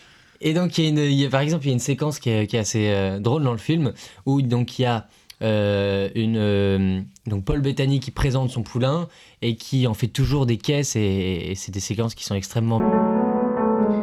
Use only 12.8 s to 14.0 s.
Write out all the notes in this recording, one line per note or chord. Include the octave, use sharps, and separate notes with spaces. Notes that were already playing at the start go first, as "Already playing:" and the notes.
Already playing: F#3 G#3 A3
A3
B3
B3
A3
G#3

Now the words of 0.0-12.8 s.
Et donc, il y a une, il y a- par exemple, il y a une séquence qui est, qui est assez euh, drôle dans le film où donc il y a une euh, donc Paul Bettany qui présente son poulain et qui en fait toujours des caisses et, et c'est des séquences qui sont extrêmement